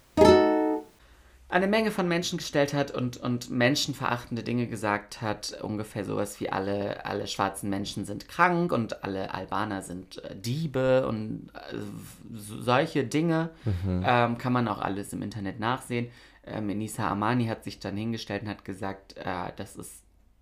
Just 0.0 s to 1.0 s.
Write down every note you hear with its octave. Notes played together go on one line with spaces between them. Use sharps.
D#4 F#4 G#4 A4